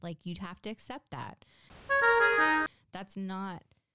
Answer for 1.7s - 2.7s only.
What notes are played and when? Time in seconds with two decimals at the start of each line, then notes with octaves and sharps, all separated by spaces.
1.90 C#5
2.02 A#4
2.20 G#4
2.39 D#4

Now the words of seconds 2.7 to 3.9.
That's not,